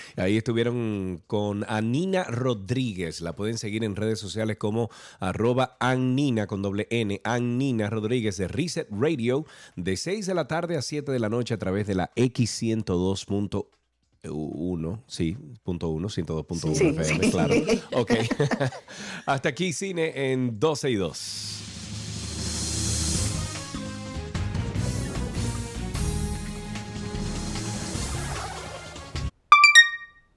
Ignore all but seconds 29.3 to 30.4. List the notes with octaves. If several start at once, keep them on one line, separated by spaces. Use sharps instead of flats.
D6
D7
A#6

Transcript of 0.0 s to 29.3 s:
Ahí estuvieron con Anina Rodríguez. La pueden seguir en redes sociales como arroba Annina con doble N, Annina Rodríguez de Reset Radio, de 6 de la tarde a 7 de la noche a través de la X102.1. 1, sí, punto 1, 102.1 Sí, FM, sí. claro. Ok. Hasta aquí cine en 12 y 2.